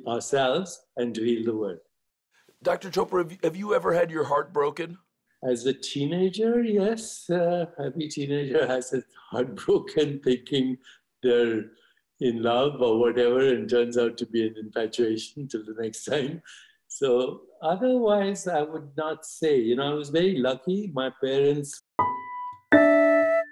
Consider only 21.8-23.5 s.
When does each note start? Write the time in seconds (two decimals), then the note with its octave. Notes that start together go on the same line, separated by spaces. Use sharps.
21.99 B5
22.72 D4 E5 A6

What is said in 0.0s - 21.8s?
ourselves and to heal the world. Dr. Chopra, have you ever had your heart broken? As a teenager, yes. Uh, every teenager has his heart broken thinking they're in love or whatever and turns out to be an infatuation till the next time. So otherwise, I would not say. You know, I was very lucky. My parents